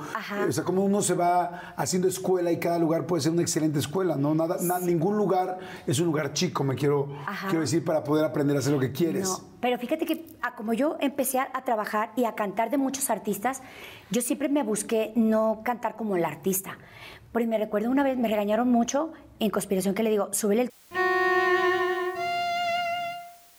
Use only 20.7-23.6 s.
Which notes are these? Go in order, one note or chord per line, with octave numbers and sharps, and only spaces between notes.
F4 F#4
F5